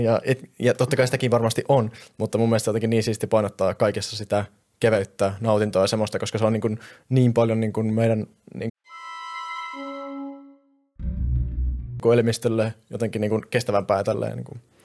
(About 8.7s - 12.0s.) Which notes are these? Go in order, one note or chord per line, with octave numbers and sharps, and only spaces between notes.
B5 C6 E6
C#4
F3 G3
C2 B2
D4
B1
A#3
B2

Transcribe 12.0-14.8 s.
kuin elimistölle jotenkin niin kuin kestävämpää tälleen. Niin kuin